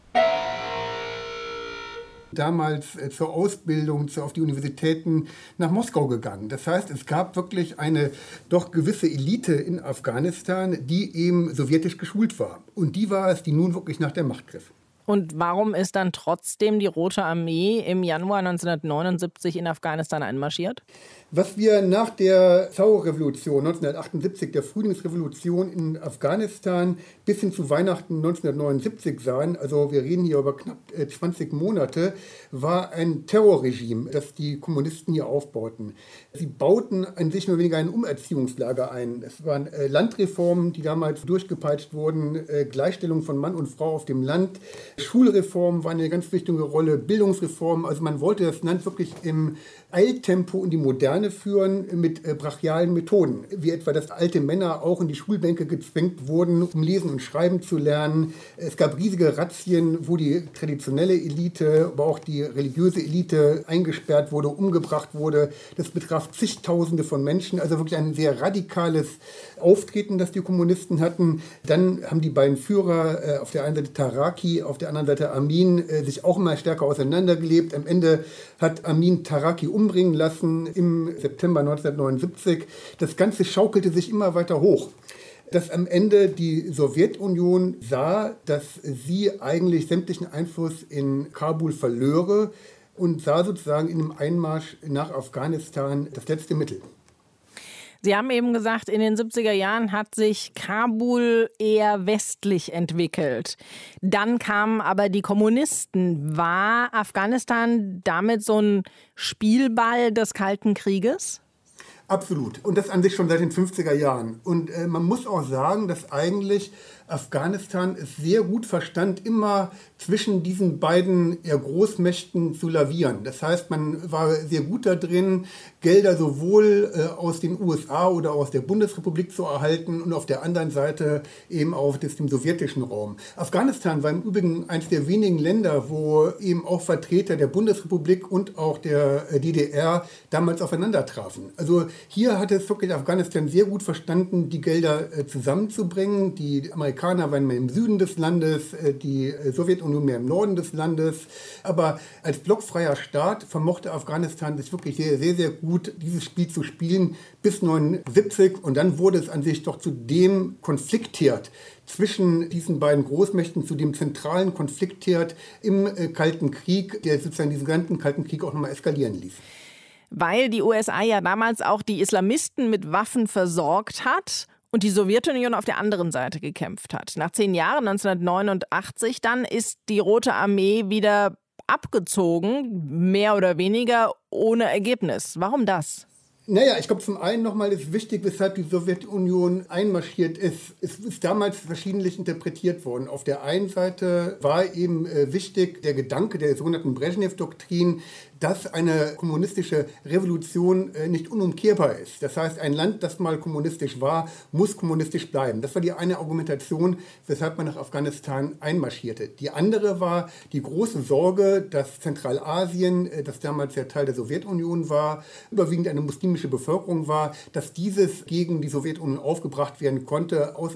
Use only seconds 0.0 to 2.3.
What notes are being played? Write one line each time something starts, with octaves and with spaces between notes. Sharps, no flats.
A#4 C5 E5 F#5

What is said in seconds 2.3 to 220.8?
damals äh, zur Ausbildung auf die Universitäten nach Moskau gegangen. Das heißt, es gab wirklich eine doch gewisse Elite in Afghanistan, die eben sowjetisch geschult war. Und die war es, die nun wirklich nach der Macht griff. Und warum ist dann trotzdem die Rote Armee im Januar 1979 in Afghanistan einmarschiert? Was wir nach der Zauberrevolution 1978, der Frühlingsrevolution in Afghanistan bis hin zu Weihnachten 1979 sahen, also wir reden hier über knapp 20 äh, Monate, war ein Terrorregime, das die Kommunisten hier aufbauten. Sie bauten an sich nur weniger ein Umerziehungslager ein. Es waren äh, Landreformen, die damals durchgepeitscht wurden, äh, Gleichstellung von Mann und Frau auf dem Land, Schulreformen waren eine ganz wichtige Rolle, Bildungsreformen. Also man wollte das Land wirklich im Eiltempo in die Moderne führen mit brachialen Methoden, wie etwa, dass alte Männer auch in die Schulbänke gezwängt wurden, um lesen und schreiben zu lernen. Es gab riesige Razzien, wo die traditionelle Elite, aber auch die religiöse Elite eingesperrt wurde, umgebracht wurde. Das betraf zigtausende von Menschen, also wirklich ein sehr radikales Auftreten, das die Kommunisten hatten. Dann haben die beiden Führer, äh, auf der einen Seite Taraki, auf der anderen Seite Amin, äh, sich auch immer stärker auseinandergelebt. Am Ende hat Amin Taraki umbringen lassen im September 1979. Das Ganze schaukelte sich immer weiter hoch dass am Ende die Sowjetunion sah, dass sie eigentlich sämtlichen Einfluss in Kabul verlöre und sah sozusagen in einem Einmarsch nach Afghanistan das letzte Mittel. Sie haben eben gesagt, in den 70er Jahren hat sich Kabul eher westlich entwickelt. Dann kamen aber die Kommunisten. War Afghanistan damit so ein Spielball des Kalten Krieges? Absolut. Und das an sich schon seit den 50er Jahren. Und äh, man muss auch sagen, dass eigentlich Afghanistan es sehr gut verstand, immer zwischen diesen beiden Großmächten zu lavieren. Das heißt, man war sehr gut da drin, Gelder sowohl äh, aus den USA oder aus der Bundesrepublik zu erhalten und auf der anderen Seite eben auch aus dem sowjetischen Raum. Afghanistan war im Übrigen eines der wenigen Länder, wo eben auch Vertreter der Bundesrepublik und auch der äh, DDR damals aufeinander trafen. Also hier hatte es wirklich Afghanistan sehr gut verstanden, die Gelder äh, zusammenzubringen. Die Amerikaner Amerikaner waren mehr im Süden des Landes, äh, die äh, Sowjetunion mehr im Norden des Landes. Aber als blockfreier Staat vermochte Afghanistan sich wirklich sehr, sehr, sehr gut, dieses Spiel zu spielen bis 1979. Und dann wurde es an sich doch zu dem Konfliktherd zwischen diesen beiden Großmächten, zu dem zentralen Konfliktherd im äh, Kalten Krieg, der sozusagen diesen ganzen Kalten Krieg auch nochmal eskalieren ließ weil die USA ja damals auch die Islamisten mit Waffen versorgt hat und die Sowjetunion auf der anderen Seite gekämpft hat. Nach zehn Jahren, 1989 dann, ist die Rote Armee wieder abgezogen, mehr oder weniger ohne Ergebnis. Warum das? Naja, ich glaube, zum einen nochmal ist wichtig, weshalb die Sowjetunion einmarschiert ist. Es ist damals verschiedentlich interpretiert worden. Auf der einen Seite war eben äh, wichtig der Gedanke der sogenannten Brezhnev-Doktrin, dass eine kommunistische Revolution äh, nicht unumkehrbar ist. Das heißt, ein Land, das mal kommunistisch war, muss kommunistisch bleiben. Das war die eine Argumentation, weshalb man nach Afghanistan einmarschierte. Die andere war die große Sorge, dass Zentralasien, äh, das damals ja Teil der Sowjetunion war, überwiegend eine muslimische Bevölkerung war, dass dieses gegen die Sowjetunion aufgebracht werden konnte aus